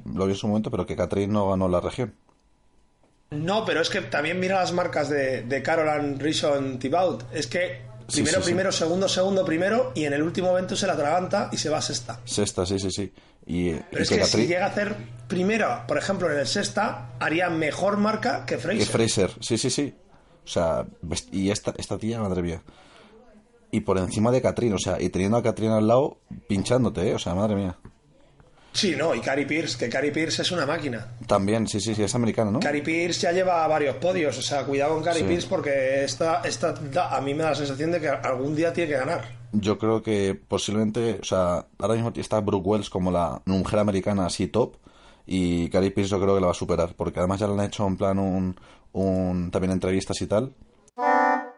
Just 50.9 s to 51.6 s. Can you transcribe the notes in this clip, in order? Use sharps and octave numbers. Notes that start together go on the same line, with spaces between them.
B3 C4 D4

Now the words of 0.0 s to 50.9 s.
lo vi en su momento, pero que Catherine no ganó la región. No, pero es que también mira las marcas de, de Caroline Rison Thibaut. Es que primero, sí, sí. primero, segundo, segundo, primero, y en el último evento se la atraganta y se va a sexta. Sexta, sí, sí, sí. Y, Pero y es que si llega a hacer primero, por ejemplo, en el sexta, haría mejor marca que Que Fraser. Fraser, sí, sí, sí. O sea, y esta, esta tía, madre mía. Y por encima de Catherine, o sea, y teniendo a Catherine al lado, pinchándote, ¿eh? O sea, madre mía. Sí, no, y Cary Pierce, que Cary Pierce es una máquina. También, sí, sí, sí, es americano, ¿no? Cary Pierce ya lleva varios podios, o sea, cuidado con Cary Sí. Pierce porque esta, esta da- a mí me da la sensación de que algún día tiene que ganar. Yo creo que posiblemente, o sea, ahora mismo está Brooke Wells como la mujer americana así top. Y Carrie Pierce yo creo que la va a superar, porque además ya le han hecho en plan un, un también entrevistas y tal.